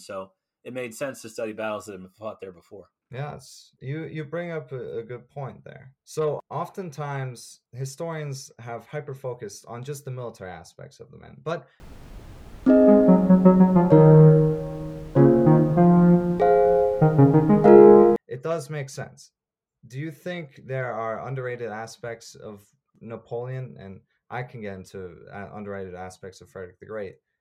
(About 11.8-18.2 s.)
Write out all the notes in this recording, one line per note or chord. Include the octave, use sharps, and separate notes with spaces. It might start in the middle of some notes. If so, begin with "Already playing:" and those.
C4 D#4 G#4 D#5
G#3
F#3
F#3
F#3
F#3
F3
D#3 D#4 A#4 C#5
C#3 A#3 F4 C5
D#3
F3
G#4 C5 F5
D#3
C#3
D#3
G#3
G#3 F4 A#4 F5